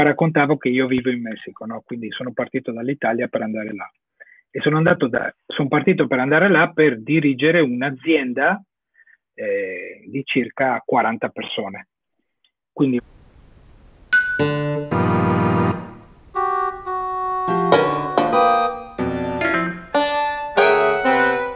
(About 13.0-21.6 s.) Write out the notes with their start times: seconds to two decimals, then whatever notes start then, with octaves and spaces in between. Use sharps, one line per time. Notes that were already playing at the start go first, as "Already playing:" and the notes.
14.13 F#6
14.39 D3
14.91 G2 A#2 D#3 F3 B3
16.35 F#4 G4
16.86 F#4
17.48 F3 G4
17.72 D3 C#4 D#4 A#4 B4
18.18 D#2 F3 D4
18.33 A#3 B4 G5 D#6
18.98 F2 B2 F#4 D5 A5
19.41 C#4 E4 F4
19.54 F3 C4
19.94 D4 A5
20.57 D2 A3 G#4 A#4 C#5 E5 F#5 G5
21.05 C3 B3 C4 B4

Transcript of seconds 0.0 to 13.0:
raccontavo che io vivo in Messico, no? quindi sono partito dall'Italia per andare là. E sono, andato da, sono partito per andare là per dirigere un'azienda eh, di circa 40 persone quindi